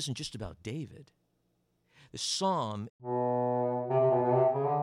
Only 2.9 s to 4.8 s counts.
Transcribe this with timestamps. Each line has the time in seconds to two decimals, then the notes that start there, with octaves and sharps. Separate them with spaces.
3.03 B2
3.90 C3
4.00 C3
4.11 B2
4.22 B2
4.32 C3
4.54 C#3
4.65 D3